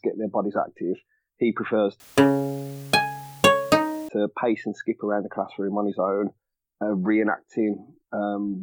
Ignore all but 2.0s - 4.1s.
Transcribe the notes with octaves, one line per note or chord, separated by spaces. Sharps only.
C#3
G#5
C#5
D#4